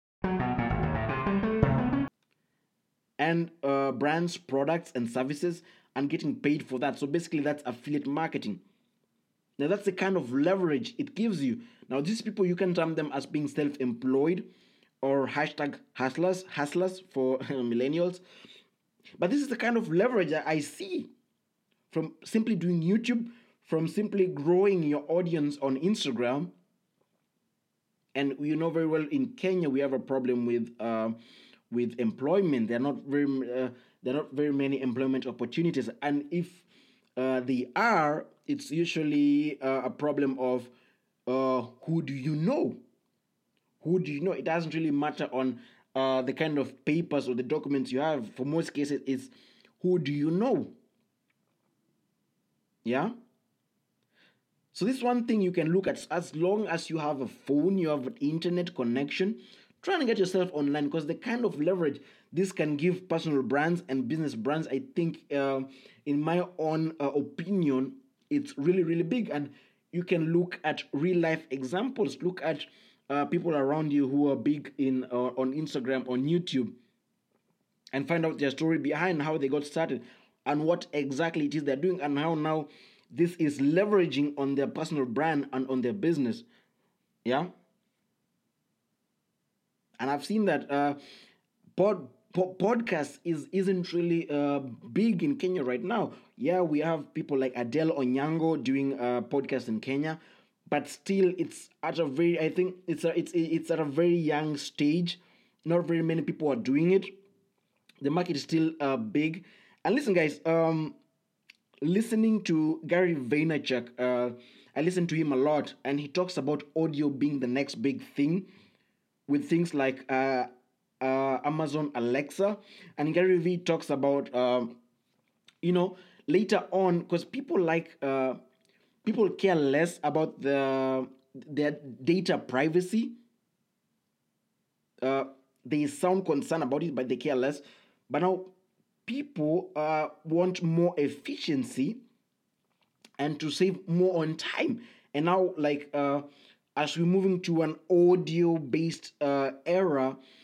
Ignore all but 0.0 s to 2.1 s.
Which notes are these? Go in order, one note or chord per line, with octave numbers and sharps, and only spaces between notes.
F#3
B2
A#2
G#1
D#2
A2
C3
G3
A3
C3
B3
C#4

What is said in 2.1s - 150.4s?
and uh, brands, products, and services and getting paid for that. So basically, that's affiliate marketing. Now, that's the kind of leverage it gives you. Now, these people, you can term them as being self employed or hashtag hustlers, hustlers for millennials. But this is the kind of leverage that I see from simply doing YouTube, from simply growing your audience on Instagram. And you know very well in Kenya we have a problem with uh, with employment. There are not very uh, there are not very many employment opportunities, and if uh, they are, it's usually uh, a problem of uh, who do you know? Who do you know? It doesn't really matter on uh, the kind of papers or the documents you have. For most cases, it's who do you know? Yeah. So this one thing you can look at as long as you have a phone, you have an internet connection, try and get yourself online because the kind of leverage this can give personal brands and business brands, I think, uh, in my own uh, opinion, it's really, really big. And you can look at real life examples. Look at uh, people around you who are big in uh, on Instagram, on YouTube, and find out their story behind how they got started and what exactly it is they're doing and how now this is leveraging on their personal brand and on their business. Yeah and I've seen that uh, pod, po- podcast is isn't really uh, big in Kenya right now. Yeah, we have people like Adelle Onyango doing a podcast in Kenya, but still, it's at a very I think it's a, it's it's at a very young stage. Not very many people are doing it. The market is still uh, big. And listen, guys, um, listening to Gary Vaynerchuk, uh, I listen to him a lot, and he talks about audio being the next big thing with things like uh, uh, Amazon Alexa. And Gary Vee talks about, um, you know, later on, because people like, uh, people care less about the their data privacy. Uh, they sound concerned about it, but they care less. But now people uh, want more efficiency and to save more on time. And now, like, uh, as we're moving to an audio based uh, era